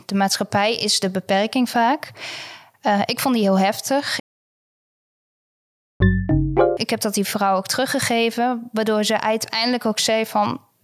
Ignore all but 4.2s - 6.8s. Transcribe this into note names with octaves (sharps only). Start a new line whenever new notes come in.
G#1 G2 F#3 A6
G1 C#3 D#4
F4 G4 G#4 C5 D5 F5